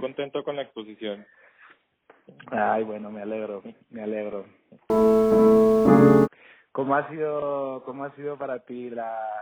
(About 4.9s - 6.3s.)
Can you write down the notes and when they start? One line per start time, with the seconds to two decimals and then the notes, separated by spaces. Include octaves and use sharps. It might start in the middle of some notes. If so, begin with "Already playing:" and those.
Already playing: A3 E4 A4
5.31 A3 E4 A4
5.85 C#3 F#3 A3 D4 G#4